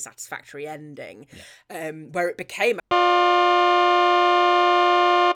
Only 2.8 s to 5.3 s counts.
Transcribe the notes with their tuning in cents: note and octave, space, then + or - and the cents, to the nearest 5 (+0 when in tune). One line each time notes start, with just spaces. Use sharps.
F4 +25 D5 +30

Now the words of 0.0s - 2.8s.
satisfactory ending, um, where it became